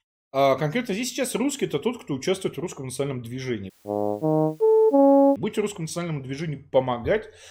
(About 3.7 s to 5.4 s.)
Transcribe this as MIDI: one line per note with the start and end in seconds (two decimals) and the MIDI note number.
3.87 4.14 44
4.22 4.48 51
4.61 4.89 69
4.92 5.31 61